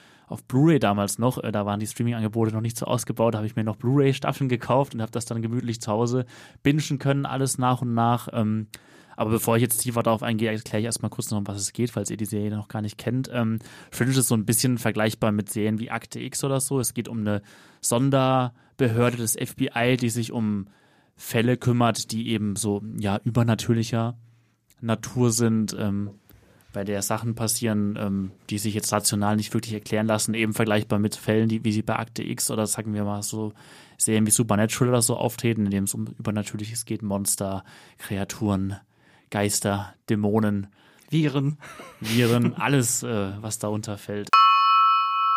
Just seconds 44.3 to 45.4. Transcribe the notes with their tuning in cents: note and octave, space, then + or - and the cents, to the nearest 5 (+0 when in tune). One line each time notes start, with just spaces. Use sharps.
C#6 -5 E6 +0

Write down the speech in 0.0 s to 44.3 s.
auf Blu-ray damals noch, äh, da waren die Streaming-Angebote noch nicht so ausgebaut, habe ich mir noch Blu-ray-Staffeln gekauft und habe das dann gemütlich zu Hause bingen können, alles nach und nach. Ähm, aber bevor ich jetzt tiefer darauf eingehe, erkläre ich erstmal kurz noch, um was es geht, falls ihr die Serie noch gar nicht kennt. Ähm, Fringe ist so ein bisschen vergleichbar mit Serien wie Akte X oder so. Es geht um eine Sonderbehörde des FBI, die sich um Fälle kümmert, die eben so ja übernatürlicher Natur sind. Ähm, bei der Sachen passieren, ähm, die sich jetzt rational nicht wirklich erklären lassen, eben vergleichbar mit Fällen, die, wie sie bei Akte X oder sagen wir mal so Serien wie Supernatural oder so auftreten, in dem es um Übernatürliches geht, Monster, Kreaturen, Geister, Dämonen, Viren. Viren, alles, äh, was darunter fällt.